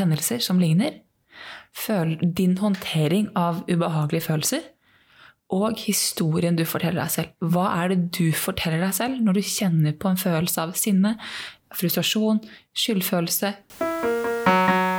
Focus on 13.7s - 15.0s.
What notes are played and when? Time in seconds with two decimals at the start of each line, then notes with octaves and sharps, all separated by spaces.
13.81 E4
14.03 A#3
14.24 A#3
14.46 F#3
14.68 F#3